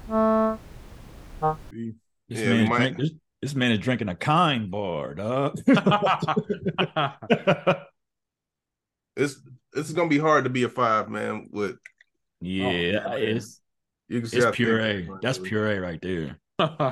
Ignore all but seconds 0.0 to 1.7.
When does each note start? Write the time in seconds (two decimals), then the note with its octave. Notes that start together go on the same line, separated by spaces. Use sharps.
0.10 A3
1.42 D#3